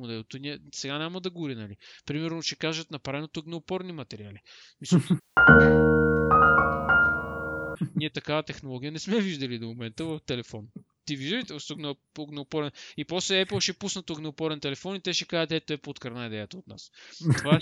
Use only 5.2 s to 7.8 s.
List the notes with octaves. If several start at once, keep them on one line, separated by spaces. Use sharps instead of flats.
F6
D#2 D#3 A#3 F#6
D#6
F6
C#6
F6